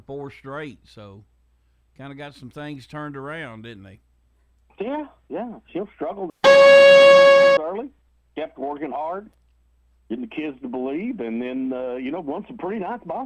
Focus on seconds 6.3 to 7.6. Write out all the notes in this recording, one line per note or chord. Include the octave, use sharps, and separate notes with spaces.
C#5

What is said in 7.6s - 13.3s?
early, kept working hard, getting the kids to believe, and then uh, you know won some pretty nice ball